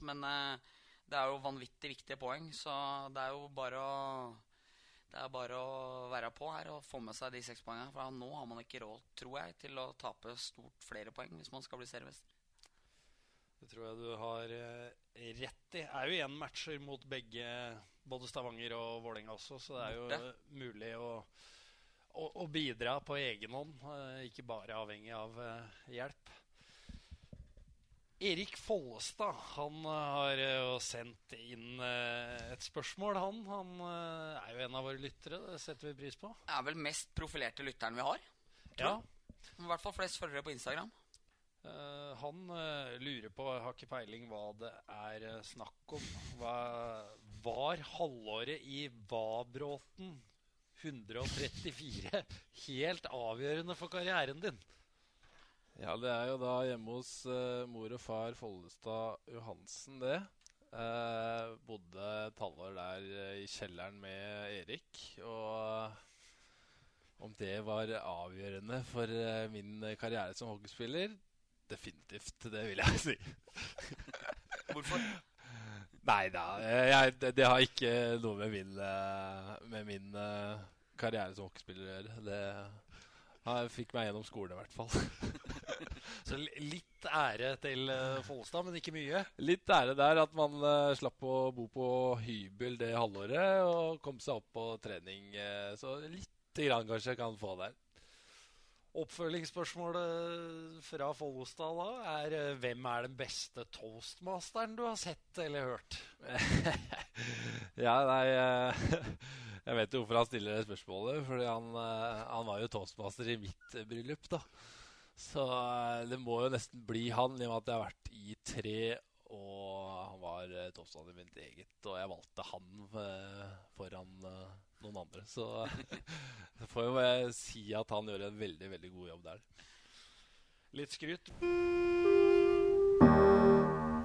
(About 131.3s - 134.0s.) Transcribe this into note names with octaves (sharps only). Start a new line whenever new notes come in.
F4
G4
D#2 G3